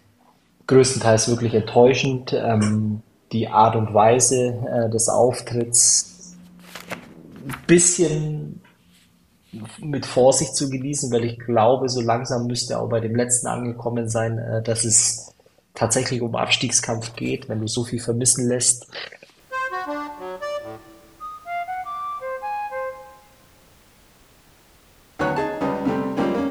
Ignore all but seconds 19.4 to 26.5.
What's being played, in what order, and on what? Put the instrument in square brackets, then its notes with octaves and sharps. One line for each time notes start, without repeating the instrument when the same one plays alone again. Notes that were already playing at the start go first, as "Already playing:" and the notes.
[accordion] C5
F#4
D4
F#3
D5
A2
[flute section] D#6
F5
F#5
D6
C5
G#5
C5
[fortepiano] D2 D#3 F#3 B3 C#5 F#6
D#4 G#4 A5
C#2 G3 C#4 B4 D#5
C3 G3 A3 C4
F3 G3 G#3 A#3 C4 C#4
A#3 C#4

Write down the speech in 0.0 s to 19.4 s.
größtenteils wirklich enttäuschend. Ähm, die Art und Weise äh, des Auftritts ein bisschen mit Vorsicht zu genießen, weil ich glaube, so langsam müsste auch bei dem letzten angekommen sein, äh, dass es tatsächlich um Abstiegskampf geht. Wenn du so viel vermissen lässt,